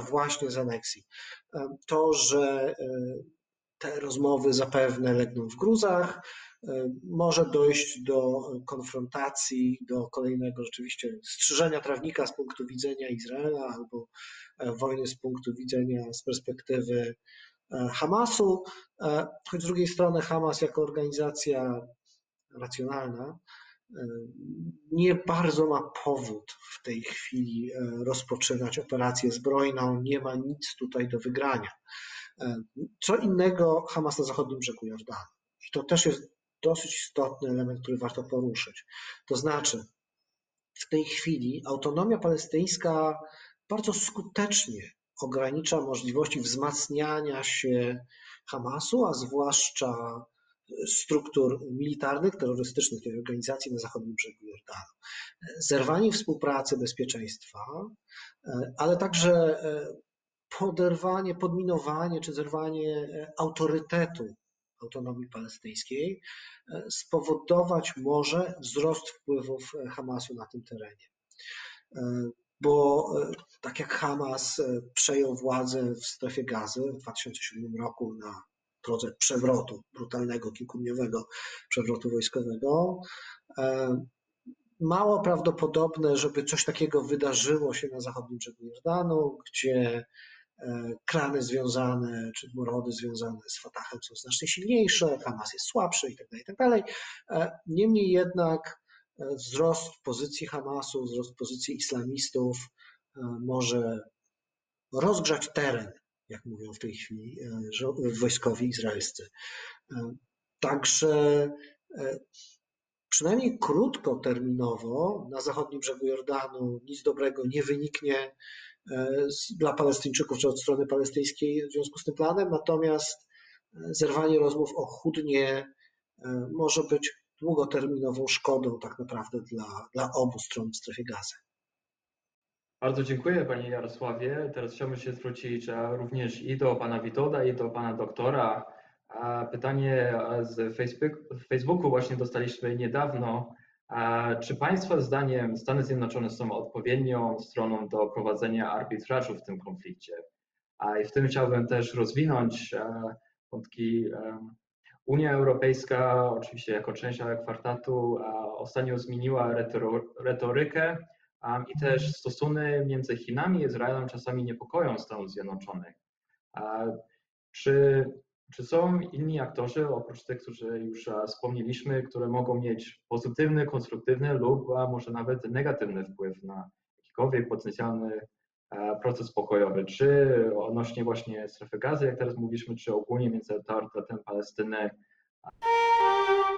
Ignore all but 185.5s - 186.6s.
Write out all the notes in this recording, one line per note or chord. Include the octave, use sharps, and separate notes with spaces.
A#4
G4